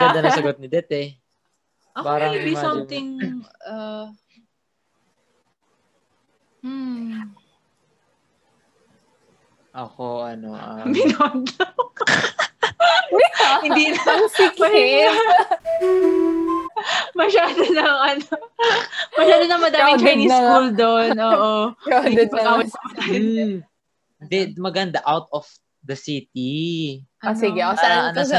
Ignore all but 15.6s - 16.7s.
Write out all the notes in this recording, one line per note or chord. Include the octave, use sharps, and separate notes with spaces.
E5
F#4
E4
C6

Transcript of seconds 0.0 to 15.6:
ganda na sagot ni Det eh. Ako Parang maybe imagine- something, uh, hmm, Ako, ano, um, binondo. Hindi na. Ang sikip.